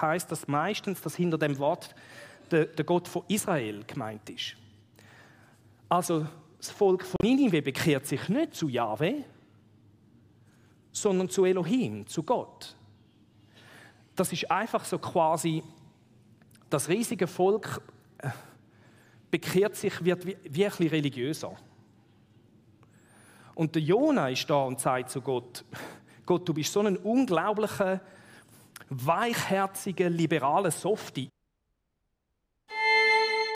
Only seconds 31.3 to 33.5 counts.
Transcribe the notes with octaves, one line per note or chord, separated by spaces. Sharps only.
A4 C7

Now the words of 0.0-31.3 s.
heißt das meistens, dass hinter dem Wort der, der Gott von Israel gemeint ist. Also das Volk von Ninive bekehrt sich nicht zu Jahwe, sondern zu Elohim, zu Gott. Das ist einfach so quasi, das riesige Volk äh, bekehrt sich, wird wirklich religiöser. Und der Jona ist da und sagt zu Gott, Gott, du bist so ein unglaublicher, weichherziger, liberaler Softie.